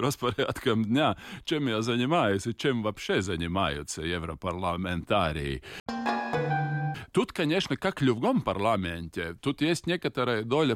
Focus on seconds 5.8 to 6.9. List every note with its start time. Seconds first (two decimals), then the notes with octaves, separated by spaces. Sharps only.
5.89 A#3 C4
6.06 F#3 G3 F4 G#5
6.33 D3 D#3 B4 F#5
6.50 G5